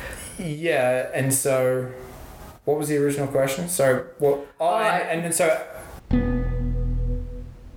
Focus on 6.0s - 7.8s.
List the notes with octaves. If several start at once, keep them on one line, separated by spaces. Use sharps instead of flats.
E1 B3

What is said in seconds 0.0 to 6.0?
yeah, and so, what was the original question? So, what, oh, Oh, I- and, and then so,